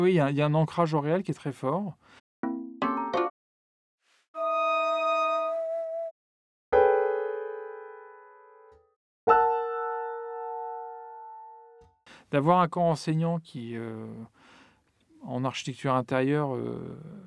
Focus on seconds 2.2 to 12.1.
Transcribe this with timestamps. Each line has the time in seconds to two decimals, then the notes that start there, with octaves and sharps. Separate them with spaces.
2.43 A#3 C4 E4
2.82 A#3 C4 C#4 G4 A4 C6
2.97 A#5
3.13 D4 F4 F#4 C5 F5
4.36 D#4 E5 D#6
6.72 G#4 A4 B4 C#5 G5
9.27 A#4 F#5 A5 E6 F#6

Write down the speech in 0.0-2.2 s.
oui, il y, a- il y a un ancrage au réel qui est très fort.